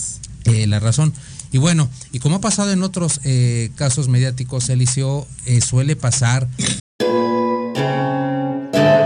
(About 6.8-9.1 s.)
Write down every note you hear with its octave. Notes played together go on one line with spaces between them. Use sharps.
A#2 B4
F#2 A2 C#3 C4
G#2 D3 G#3 C5 E5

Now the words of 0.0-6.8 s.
eh, la razón. Y bueno, y como ha pasado en otros eh, casos mediáticos, Eliseo, eh, suele pasar